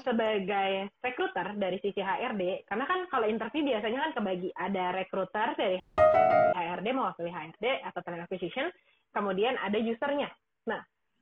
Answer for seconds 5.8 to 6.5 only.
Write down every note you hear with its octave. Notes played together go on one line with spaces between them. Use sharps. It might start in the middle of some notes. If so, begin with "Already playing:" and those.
D#5 F5
E5 F#5
D#5 F5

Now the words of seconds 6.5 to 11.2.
HRD mewakili HRD atau talent acquisition, kemudian ada usernya. Nah,